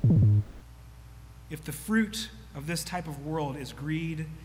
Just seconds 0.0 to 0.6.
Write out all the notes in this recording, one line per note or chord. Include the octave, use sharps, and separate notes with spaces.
A2
D#3
G2
G#2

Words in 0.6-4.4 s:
If the fruit of this type of world is greed